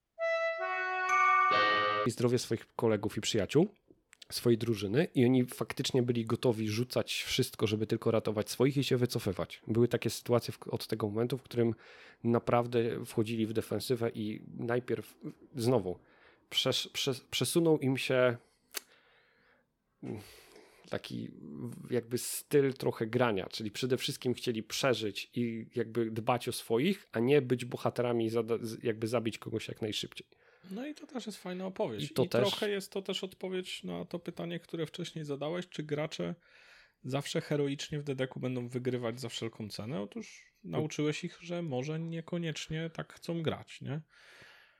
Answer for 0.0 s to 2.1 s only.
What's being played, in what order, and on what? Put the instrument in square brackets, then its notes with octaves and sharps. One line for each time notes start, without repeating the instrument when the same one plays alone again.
[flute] E5
F#4
[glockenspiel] D6 C#7 D7
[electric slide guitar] G#4 C5 D#5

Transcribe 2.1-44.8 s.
i zdrowie swoich kolegów i przyjaciół, swojej drużyny i oni faktycznie byli gotowi rzucać wszystko, żeby tylko ratować swoich i się wycofywać. Były takie sytuacje od tego momentu, w którym naprawdę wchodzili w defensywę i najpierw znowu przes, przes, przesunął im się taki jakby styl trochę grania, czyli przede wszystkim chcieli przeżyć i jakby dbać o swoich, a nie być bohaterami, jakby zabić kogoś jak najszybciej. No i to też jest fajna opowieść. I, to I też... trochę jest to też odpowiedź na to pytanie, które wcześniej zadałeś, czy gracze zawsze heroicznie w Dedeku będą wygrywać za wszelką cenę? Otóż nauczyłeś ich, że może niekoniecznie tak chcą grać, nie?